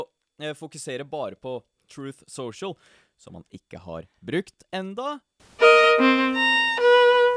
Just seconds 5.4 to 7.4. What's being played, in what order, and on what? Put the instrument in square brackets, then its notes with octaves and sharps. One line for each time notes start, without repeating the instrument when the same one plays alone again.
[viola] A#4 D#5
C4
A#5
B4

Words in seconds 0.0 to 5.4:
jo eh, fokusere bare på Truth Social, som han ikke har brukt enda.